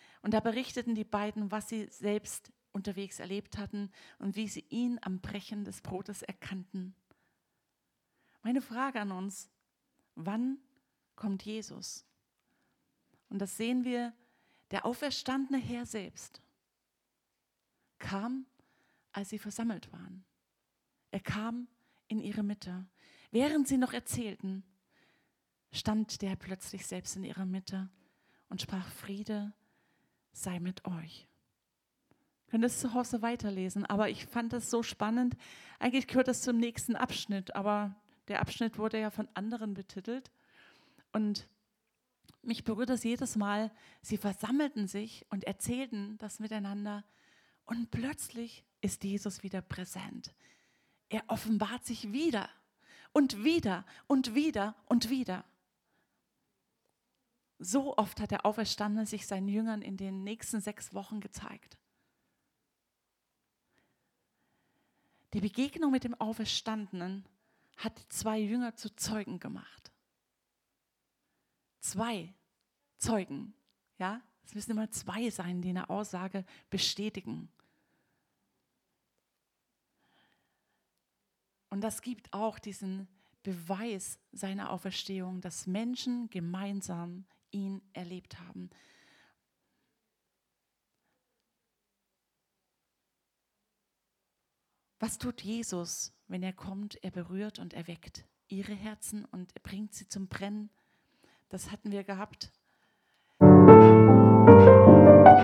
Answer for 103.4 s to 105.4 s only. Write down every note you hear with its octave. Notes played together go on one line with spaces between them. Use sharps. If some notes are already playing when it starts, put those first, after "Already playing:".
Already playing: G2 D3 F#3
A2 A4
G3 C4
G2 A#4
C5
D3 G3 A#3 D#4
D5
F#5